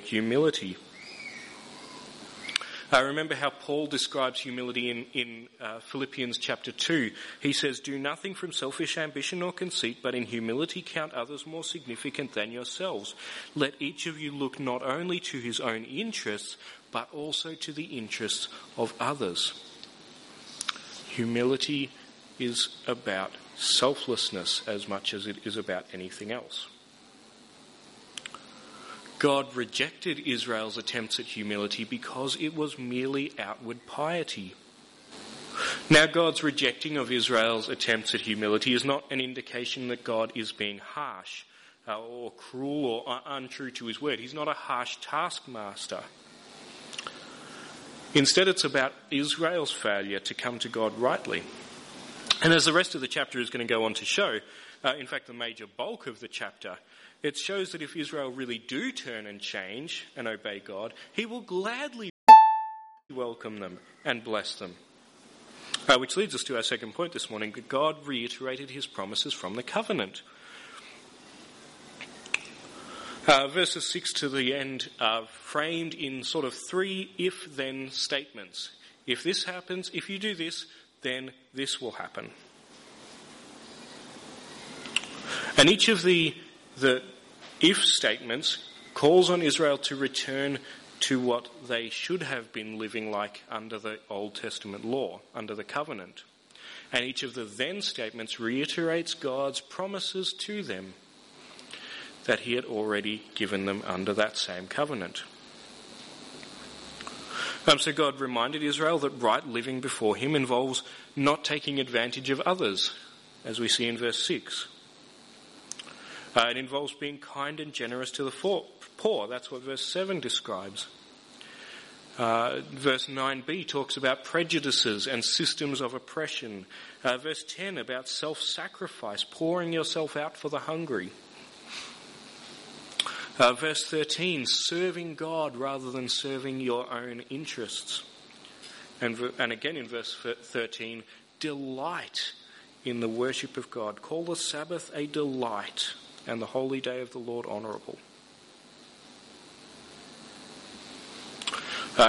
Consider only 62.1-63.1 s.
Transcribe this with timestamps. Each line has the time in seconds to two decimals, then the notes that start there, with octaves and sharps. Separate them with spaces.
62.28 A5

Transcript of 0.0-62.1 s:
humility. I remember how Paul describes humility in, in uh, Philippians chapter 2. He says, Do nothing from selfish ambition or conceit, but in humility count others more significant than yourselves. Let each of you look not only to his own interests, but also to the interests of others. Humility is about selflessness as much as it is about anything else. God rejected Israel's attempts at humility because it was merely outward piety. Now, God's rejecting of Israel's attempts at humility is not an indication that God is being harsh uh, or cruel or untrue to his word. He's not a harsh taskmaster. Instead, it's about Israel's failure to come to God rightly. And as the rest of the chapter is going to go on to show, uh, in fact, the major bulk of the chapter it shows that if Israel really do turn and change and obey God, He will gladly